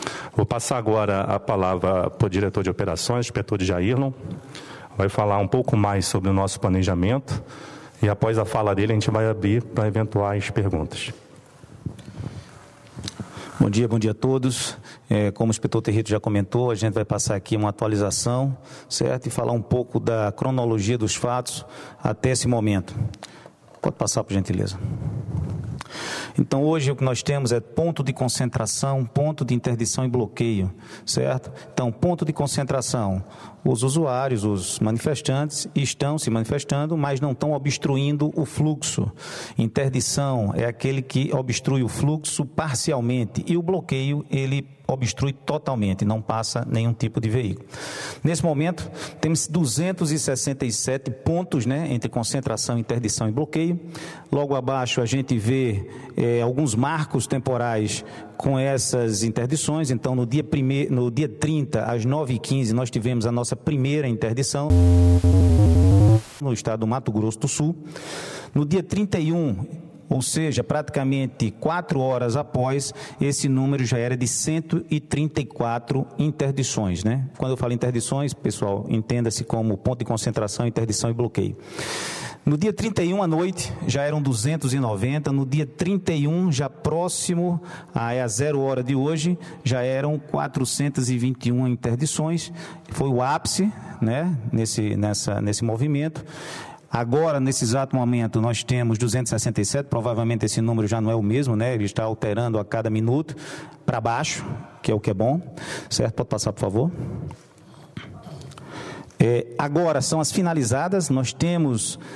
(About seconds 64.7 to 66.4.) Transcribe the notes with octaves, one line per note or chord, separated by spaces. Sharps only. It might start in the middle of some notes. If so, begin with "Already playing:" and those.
Already playing: F2
F2
F#2
F2
E2
G#2
E2
F2
F#2
G2
G#2
A2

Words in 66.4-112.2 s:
no estado do Mato Grosso do Sul. No dia 31, ou seja, praticamente quatro horas após, esse número já era de 134 interdições. Né? Quando eu falo interdições, pessoal, entenda-se como ponto de concentração, interdição e bloqueio. No dia 31 à noite já eram 290, no dia 31, já próximo a, a zero hora de hoje, já eram 421 interdições. Foi o ápice né, nesse, nessa, nesse movimento. Agora, nesse exato momento, nós temos 267, provavelmente esse número já não é o mesmo, né? Ele está alterando a cada minuto para baixo, que é o que é bom. Certo? Pode passar, por favor. É, agora são as finalizadas, nós temos